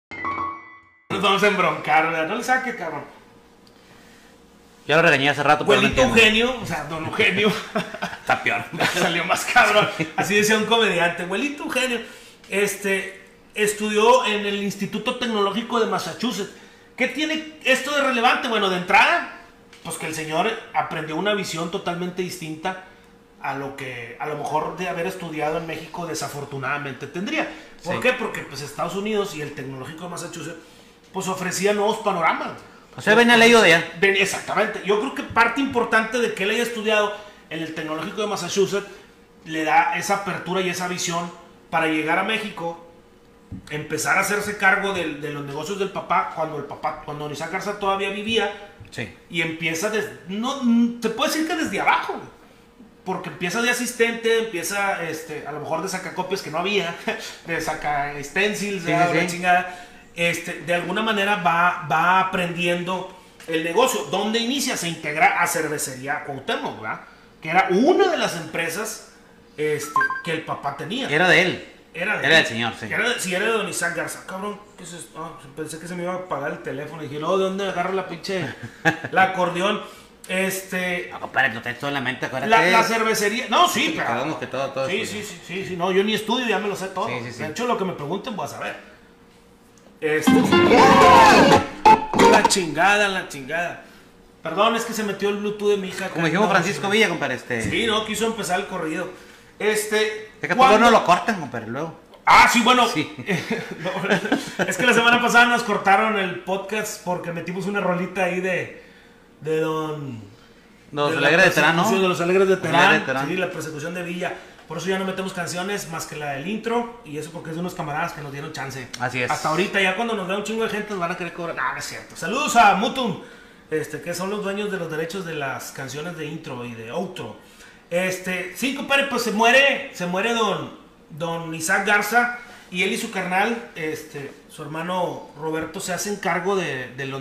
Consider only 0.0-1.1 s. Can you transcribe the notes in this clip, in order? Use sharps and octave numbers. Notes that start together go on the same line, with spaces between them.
C7
B6
C#6
C#7
C#6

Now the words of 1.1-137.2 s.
Nos vamos a embroncar, ¿verdad? No le saque, cabrón. Ya lo regañé hace rato, pero no Abuelito. Eugenio, o sea, don Eugenio. Está peor. salió más cabrón. Así decía un comediante. Abuelito Eugenio, este, estudió en el Instituto Tecnológico de Massachusetts. ¿Qué tiene esto de relevante? Bueno, de entrada, pues que el señor aprendió una visión totalmente distinta a lo que a lo mejor de haber estudiado en México desafortunadamente tendría. ¿Por Sí. qué? Porque pues Estados Unidos y el Tecnológico de Massachusetts pues ofrecía nuevos panoramas. O sea, venía leído de allá. Exactamente. Yo creo que parte importante de que él haya estudiado en el Tecnológico de Massachusetts le da esa apertura y esa visión para llegar a México, empezar a hacerse cargo del- de, los negocios del papá cuando el papá, cuando Isaac Garza todavía vivía Sí. y empieza desde, no, te puedo decir que desde abajo, porque empieza de asistente, empieza este, a lo mejor de sacacopias que no había, de saca stencils, Sí, de sí. chingada. Este, de alguna manera va, va aprendiendo el negocio. ¿Dónde inicia? Se integra a Cervecería Cuauhtémoc, ¿verdad? Que era una de las empresas este, que el papá tenía. Era de él. Era, de Era él. del señor, sí. Era de- sí, era de Don Isaac Garza. Cabrón, ¿qué es esto? Ah, pensé que se me iba a apagar el teléfono. Y dije, no, ¿de dónde agarro la pinche... la acordeón? Este... No, compadre, traes todo en la mente, acuérdate. La, la cervecería... No, sí, Sí, pero... que todo- todo sí, sí, sí, sí, sí. No, yo ni estudio, ya me lo sé todo. Sí. De hecho, lo que me pregunten voy a saber. Este... La chingada, la chingada. Perdón, es que se metió el Bluetooth de mi hija. Como dijimos Francisco Villa, compadre, este. Sí, no, quiso empezar el corrido. Este... Es que por ¿cuándo- no lo cortan, compadre, luego. Ah, sí, bueno. Sí. No, es que la semana pasada nos cortaron el podcast porque metimos una rolita ahí de. de Don. Los de alegres de Terán, ¿no? De los alegres de Terán. de Terán. Sí, la persecución de Villa. Por eso ya no metemos canciones más que la del intro. Y eso porque es de unos camaradas que nos dieron chance. Así es. Hasta ahorita, ya cuando nos vea un chingo de gente, nos van a querer cobrar. Ah, no es cierto. Saludos a Mutum. Este, que son los dueños de los derechos de las canciones de intro y de outro. Este, sí, compadre, pues se muere, se muere don, don Isaac Garza y él y su carnal, este, su hermano Roberto, se hacen cargo de, de los